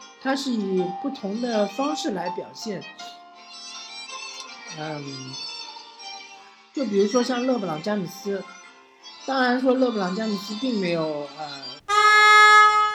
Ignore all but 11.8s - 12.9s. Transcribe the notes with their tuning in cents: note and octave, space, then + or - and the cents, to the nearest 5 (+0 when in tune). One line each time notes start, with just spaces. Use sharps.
G#4 +35